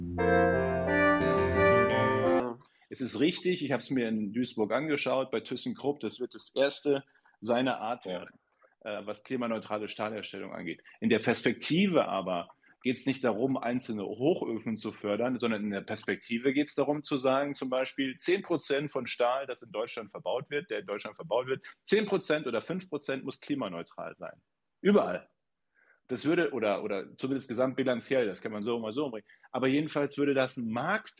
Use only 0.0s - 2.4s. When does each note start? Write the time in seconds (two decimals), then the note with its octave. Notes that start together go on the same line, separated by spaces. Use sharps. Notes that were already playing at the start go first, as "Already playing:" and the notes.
Already playing: F2
0.18 A#3 E4 A4 C5
0.52 C3
0.86 G3 D4 G4 D5
1.20 E2 C3
1.37 F2
1.54 G2 G3 D4 G4 D5
1.71 A#2
1.89 A2 C3
2.23 F3 C4 F4